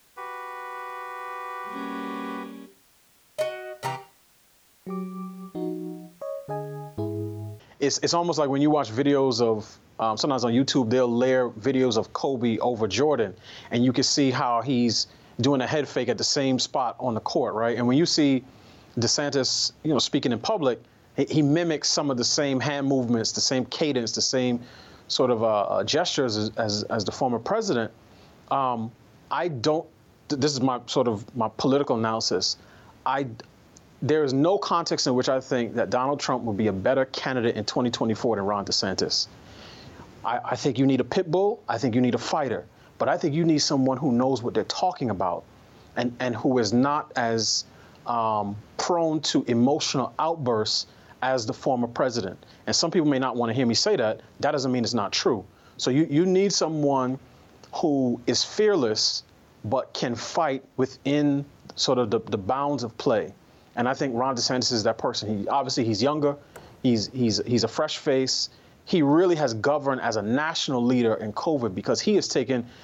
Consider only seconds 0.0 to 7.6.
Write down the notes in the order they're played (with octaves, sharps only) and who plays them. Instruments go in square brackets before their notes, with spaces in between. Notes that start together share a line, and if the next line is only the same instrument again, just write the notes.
[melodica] F#4 G4 B4
[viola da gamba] G3 A#3 C#4
[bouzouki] F#4 D#5
C3 E3 G4 A#5
[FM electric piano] F#3 G4 D6
F3 D#4 F#4
C#5 D#5
D3 G#4 D#5 G#5
G#2 E4 G#4